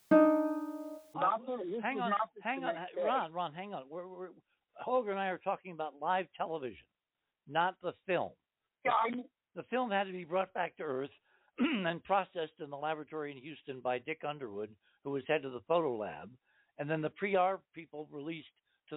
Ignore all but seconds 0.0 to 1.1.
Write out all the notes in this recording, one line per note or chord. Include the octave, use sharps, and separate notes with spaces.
D4 D#4 D#5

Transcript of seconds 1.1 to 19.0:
not the- hang on, hang on, day. Ron, Ron, hang on. We're, we're, Holger and I are talking about live television, not the film. Yeah, I, The film had to be brought back to Earth and processed in the laboratory in Houston by Dick Underwood, who was head of the photo lab. And then the pre-R people released to